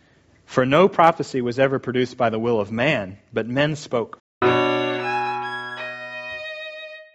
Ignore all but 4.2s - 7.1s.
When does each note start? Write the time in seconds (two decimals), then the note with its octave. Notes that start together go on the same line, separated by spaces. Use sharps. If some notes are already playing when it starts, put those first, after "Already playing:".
4.42 B2 D4 C#5
5.01 G#5 E6
5.43 G#6
5.77 D#5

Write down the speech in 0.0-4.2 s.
For no prophecy was ever produced by the will of man, but men spoke